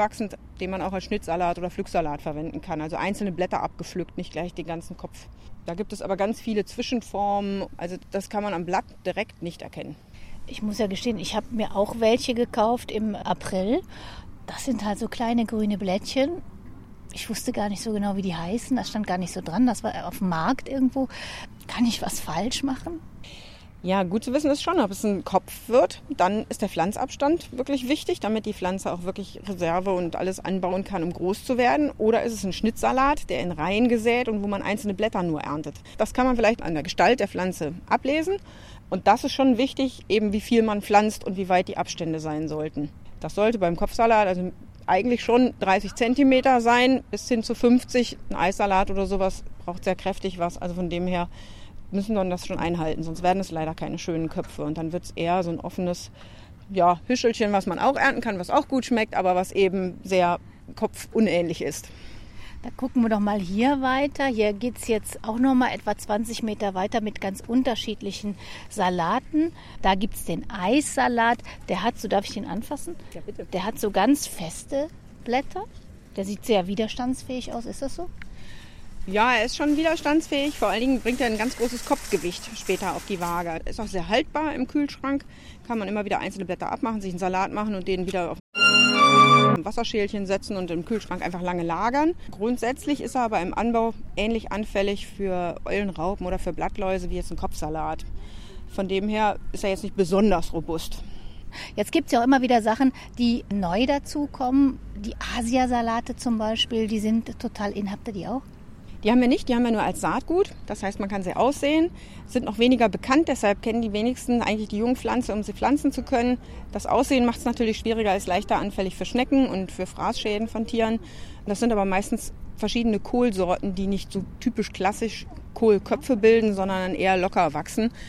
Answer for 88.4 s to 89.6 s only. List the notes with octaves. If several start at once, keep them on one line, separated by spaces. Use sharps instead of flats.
C#3 G#3 B3 F6
D6